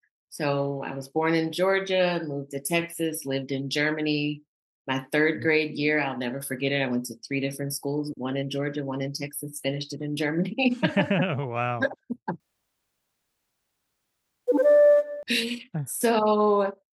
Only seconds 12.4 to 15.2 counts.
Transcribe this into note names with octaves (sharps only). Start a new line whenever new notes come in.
B4
D4
C5
D5